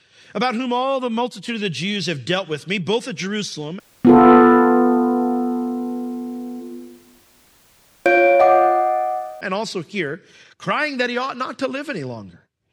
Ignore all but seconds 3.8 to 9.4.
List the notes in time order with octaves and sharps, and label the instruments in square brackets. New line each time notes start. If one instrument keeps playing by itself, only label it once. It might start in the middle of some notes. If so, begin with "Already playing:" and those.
[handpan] B3 F4 A4
[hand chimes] F4 C#5 F5 G6 D7
D#5 F#5 D6